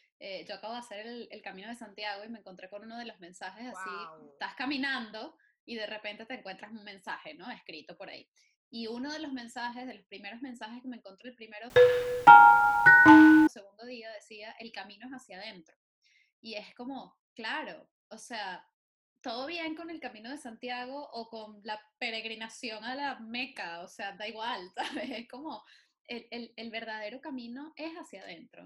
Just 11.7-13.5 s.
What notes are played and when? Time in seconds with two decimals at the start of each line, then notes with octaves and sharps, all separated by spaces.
11.76 B4
12.27 G#5 A#5 F6
12.86 F#6 A#6
13.06 D#4 A5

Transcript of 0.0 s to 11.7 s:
eh, yo acabo de hacer el, Camino de Santiago y me encontré con uno de los mensajes así, estás caminando y de repente te encuentras un mensaje, ¿no? Escrito por ahí. Y uno de los mensajes, de los primeros mensajes que me encontré el primero o